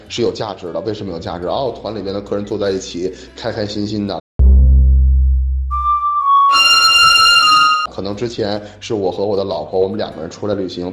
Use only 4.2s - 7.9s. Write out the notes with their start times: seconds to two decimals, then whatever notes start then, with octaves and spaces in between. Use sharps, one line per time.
4.39 C2
5.71 D6
6.19 C#6
6.53 E6 F6
7.41 D#6